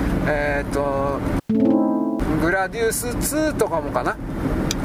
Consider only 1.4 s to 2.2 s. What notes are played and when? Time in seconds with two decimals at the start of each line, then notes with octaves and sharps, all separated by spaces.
1.50 A3
1.55 C#4
1.60 C4
1.65 E4
1.70 D#4